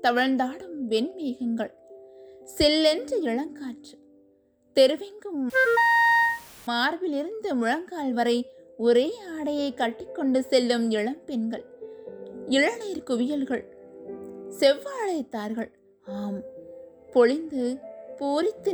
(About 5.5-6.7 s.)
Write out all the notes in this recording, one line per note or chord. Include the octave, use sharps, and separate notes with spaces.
C5
A#4
A#5